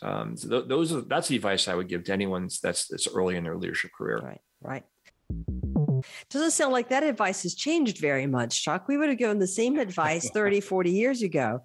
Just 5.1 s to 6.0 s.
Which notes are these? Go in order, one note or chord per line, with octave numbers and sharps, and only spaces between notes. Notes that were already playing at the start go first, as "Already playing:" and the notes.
A1
B1
C2
D3
C3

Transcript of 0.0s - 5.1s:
Um, th- those are that's the advice I would give to anyone that's that's early in their leadership career. Right, right.